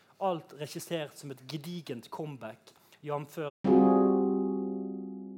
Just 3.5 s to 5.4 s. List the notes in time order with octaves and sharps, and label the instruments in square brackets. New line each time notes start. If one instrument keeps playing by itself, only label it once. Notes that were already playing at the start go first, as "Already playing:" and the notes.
[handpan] G3 C4 F4 F#4 G#4